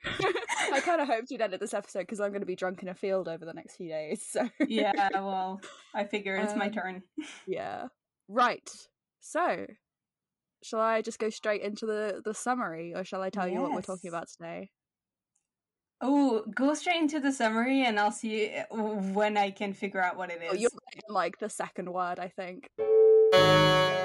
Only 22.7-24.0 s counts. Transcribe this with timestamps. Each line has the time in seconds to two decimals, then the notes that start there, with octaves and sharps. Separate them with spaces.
22.78 A4 C#5 G5
23.33 G#1 F#3 D5
23.53 A#5 A6 B6
23.88 C#5 E5